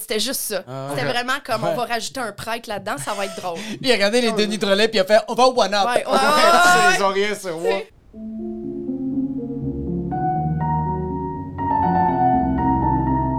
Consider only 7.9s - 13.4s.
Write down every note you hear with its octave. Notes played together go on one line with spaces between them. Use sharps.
A3
F4
C#3
C4
C#3
A#3
C#2
F3
D#3 F#5
D#2
D#2 A#5
F#3
C#3
F#2
F#2 A#5
A5
F3 F#5
A5
C3 F#5
C2
C2 A#5
D#3 A5
C3 A#5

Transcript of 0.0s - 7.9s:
C'était juste ça. Ah, C'était vraiment comme on va rajouter un prêtre là-dedans, ça va être drôle. Il a regardé les Denis Drolet puis il a fait on va au one up. Ouais, ouais, Ouais, ouais, c'est ouais. les oreillers sur moi.